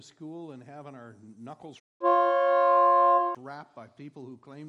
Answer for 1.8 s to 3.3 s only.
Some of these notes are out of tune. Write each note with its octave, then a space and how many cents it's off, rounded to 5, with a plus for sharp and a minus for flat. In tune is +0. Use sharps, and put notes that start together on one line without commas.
F4 +0 C#5 -20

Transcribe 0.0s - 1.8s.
school and having our knuckles